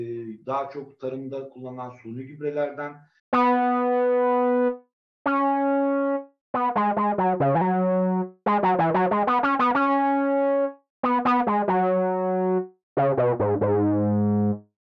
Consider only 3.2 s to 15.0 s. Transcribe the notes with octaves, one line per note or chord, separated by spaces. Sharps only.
B3
C#4
B3
G#3
G#3
F#3
C#3
E3
F#3
G#3
F#3
E3
F#3
G#3
B3
C#4
B3
C#4
B3
B3
G#3
F#3
C#3
B2
G#2
G#2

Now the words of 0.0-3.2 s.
daha çok tarımda kullanılan suni gübrelerden